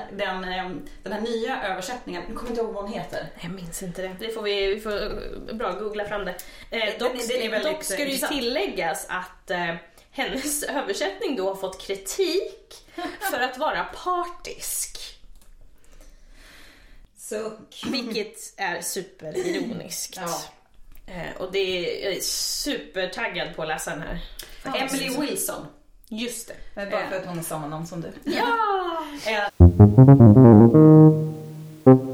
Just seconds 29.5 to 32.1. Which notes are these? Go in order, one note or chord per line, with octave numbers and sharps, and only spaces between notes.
F2
G#2
C3
C#3
A#2
G#2
C3
A#2
G#2
A#2
D#3
C3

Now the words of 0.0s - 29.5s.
den, eh, den här nya översättningen, nu kommer inte ihåg vad hon heter. Jag minns inte det. Det får vi, vi får eh, bra googla fram det. Eh, Den- dock, den väldigt, dock ska det ju tilläggas att eh, hennes översättning då har fått kritik för att vara partisk. Suck. Vilket är superironiskt. Ja. Eh, och det är, jag är supertaggad på att läsa den här. Ja, Emily. Wilson. Just det. Men bara för att hon är samma namn som du. Ja! Eh,